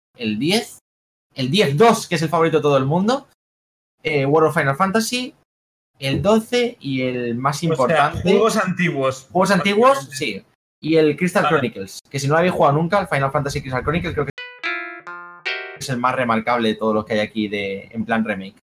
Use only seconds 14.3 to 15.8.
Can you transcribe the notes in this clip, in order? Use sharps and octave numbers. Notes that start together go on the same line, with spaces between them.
B4
E4 F4
F3
F#4 G4 A#4 C5 D#5 E5